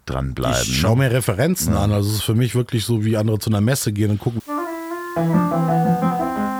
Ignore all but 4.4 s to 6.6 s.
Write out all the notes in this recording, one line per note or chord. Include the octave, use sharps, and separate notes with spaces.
D4
F4
E4
F4
E3 E4
E4
F3 D4
E3 C4
E3 B3
F3 B3
F3 C4
B3
C4 E4
G#3